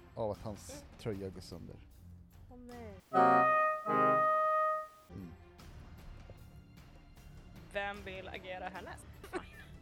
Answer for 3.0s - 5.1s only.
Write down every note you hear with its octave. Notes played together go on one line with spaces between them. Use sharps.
C3 F#3 A#3 D#5
C3 D#3 G#3 D#5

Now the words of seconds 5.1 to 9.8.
Mm. Vem vill agera härnäst?